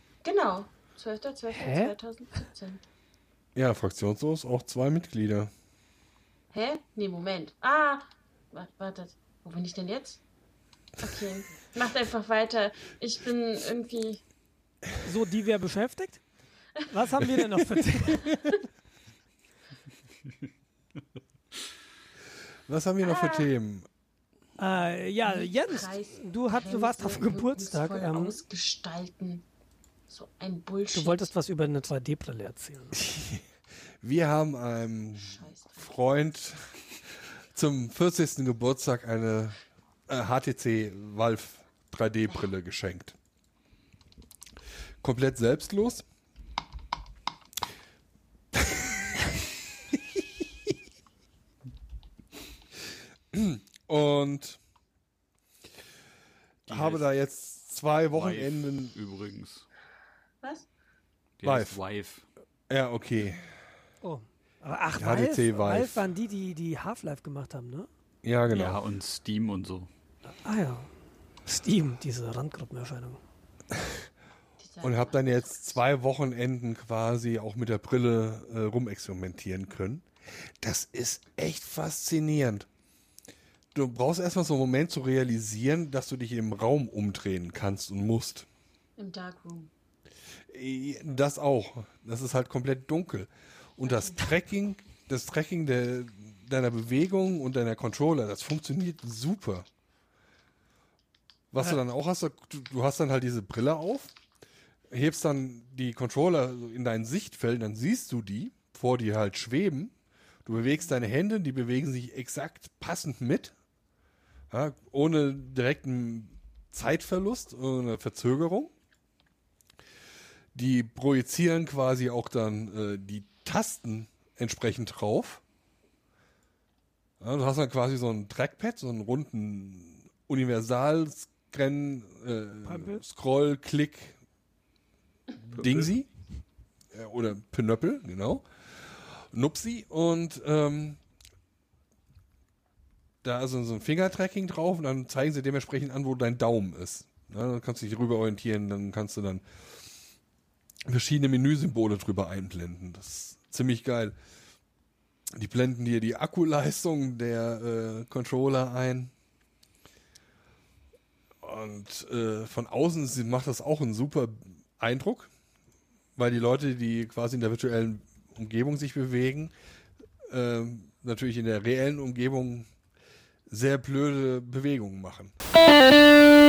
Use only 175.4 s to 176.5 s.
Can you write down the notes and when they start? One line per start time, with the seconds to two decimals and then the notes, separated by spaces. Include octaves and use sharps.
175.55 E4
175.68 D4
175.80 C4
175.91 D4